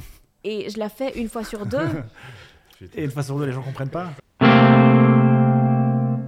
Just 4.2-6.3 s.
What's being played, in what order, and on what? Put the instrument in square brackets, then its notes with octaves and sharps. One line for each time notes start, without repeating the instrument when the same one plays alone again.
[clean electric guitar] C3 A3 A#3 C4